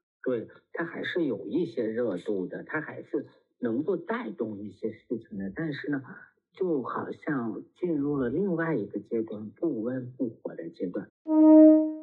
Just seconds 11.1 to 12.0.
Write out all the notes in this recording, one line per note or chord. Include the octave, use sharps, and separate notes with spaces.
D#4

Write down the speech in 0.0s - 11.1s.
对，它还是有一些热度的，它还是能够带动一些事情的。但是呢，就好像进入了另外一个阶段，不温不火的阶段。